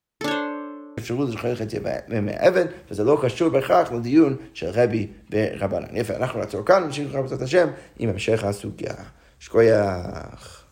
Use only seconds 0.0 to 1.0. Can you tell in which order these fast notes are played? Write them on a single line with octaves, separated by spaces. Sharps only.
A4 D4 C#5 C5